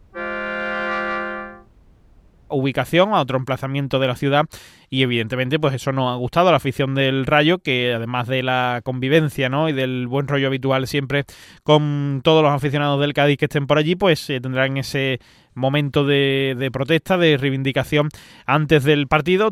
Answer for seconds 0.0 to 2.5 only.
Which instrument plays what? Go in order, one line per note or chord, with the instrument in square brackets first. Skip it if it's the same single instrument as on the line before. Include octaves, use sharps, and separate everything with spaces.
[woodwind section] F3 G#3 F4 G4